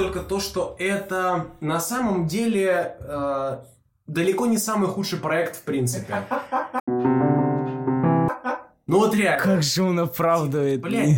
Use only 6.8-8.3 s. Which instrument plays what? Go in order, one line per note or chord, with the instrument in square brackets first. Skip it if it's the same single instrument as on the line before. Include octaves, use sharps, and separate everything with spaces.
[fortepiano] B2
C3
D3
C3
C3
E3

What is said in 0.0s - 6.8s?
только то, что это на самом деле э, далеко не самый худший проект в принципе.